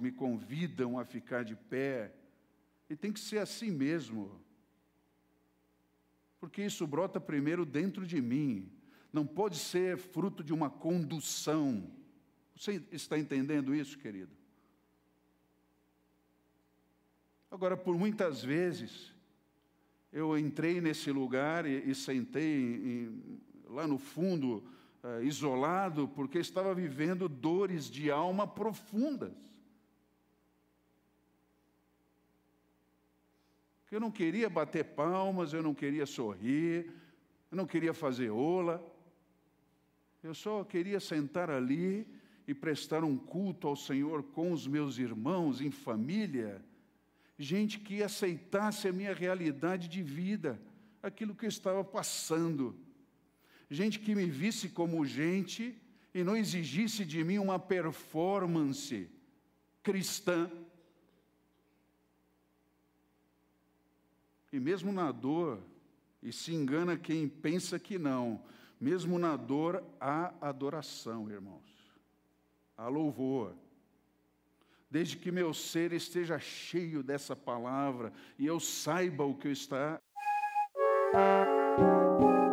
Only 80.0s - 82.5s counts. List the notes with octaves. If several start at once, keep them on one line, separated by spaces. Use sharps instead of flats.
G#5
G4 A4 C#5
G3 F5
C#4
F#3 D#4 G4 C5 C#5
C4 G#4 D5 G#5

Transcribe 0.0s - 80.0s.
me convidam a ficar de pé. E tem que ser assim mesmo. Porque isso brota primeiro dentro de mim. Não pode ser fruto de uma condução. Você está entendendo isso, querido? Agora, por muitas vezes, eu entrei nesse lugar e, e sentei em, lá no fundo uh, isolado, porque estava vivendo dores de alma profundas. Eu não queria bater palmas, eu não queria sorrir, eu não queria fazer ola. Eu só queria sentar ali e prestar um culto ao Senhor com os meus irmãos, em família, gente que aceitasse a minha realidade de vida, aquilo que eu estava passando gente que me visse como gente e não exigisse de mim uma performance cristã. E mesmo na dor, e se engana quem pensa que não, mesmo na dor há adoração, irmãos, há louvor. Desde que meu ser esteja cheio dessa palavra e eu saiba o que eu, está,